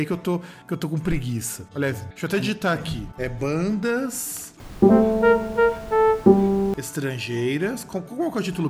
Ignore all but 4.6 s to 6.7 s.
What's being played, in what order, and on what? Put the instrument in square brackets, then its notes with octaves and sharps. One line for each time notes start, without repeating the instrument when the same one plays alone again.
[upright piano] G3
[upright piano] A3 [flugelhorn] C4
[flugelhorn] A#4
A#4
A4
[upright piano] G3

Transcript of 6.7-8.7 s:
estrangeiras. Qual, qual é o título